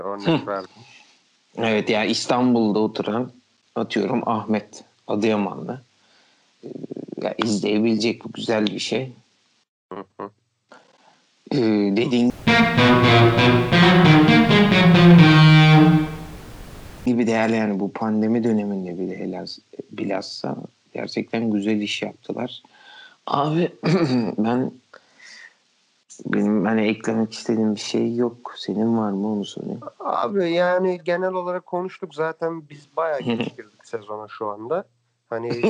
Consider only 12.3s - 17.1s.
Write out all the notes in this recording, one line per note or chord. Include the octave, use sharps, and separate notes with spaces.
A#3
B2
B2
A#2
B2
F3
F#3
D#3
A#3
G#3
F#3
F3
D#3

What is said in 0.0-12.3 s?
örnek verdim. evet yani İstanbul'da oturan atıyorum Ahmet Adıyamanlı ya izleyebilecek bu güzel bir şey. Hı hı. Ee, dediğin